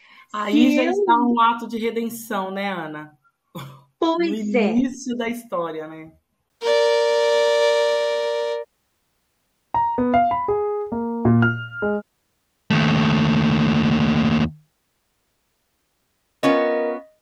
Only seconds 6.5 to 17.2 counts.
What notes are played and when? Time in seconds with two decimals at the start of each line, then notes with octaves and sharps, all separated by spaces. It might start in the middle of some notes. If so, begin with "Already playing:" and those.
6.62 A#4 D5
9.74 A#5
9.98 B3
10.14 F5
10.31 B5
10.48 G#4
10.92 A#3
11.25 A#2
11.42 F6
11.82 G#3
12.71 D#2 A3
16.43 B3 C#4 F4 A#4 D#5